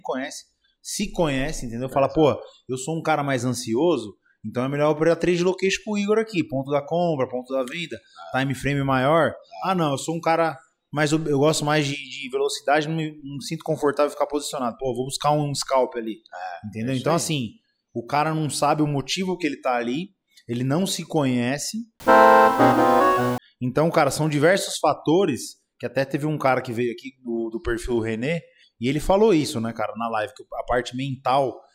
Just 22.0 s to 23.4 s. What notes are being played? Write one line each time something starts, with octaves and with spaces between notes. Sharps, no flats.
A3 C4 E4 A4 A#4 C5
B2 C4 C#4 D#4 F#4 G#4
B3 C4 D#4 F4
F#4 C#5
B2 F#5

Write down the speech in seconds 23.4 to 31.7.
então, cara, são diversos fatores que até teve um cara que veio aqui do, do perfil René, e ele falou isso, né, cara, na live, que a parte mental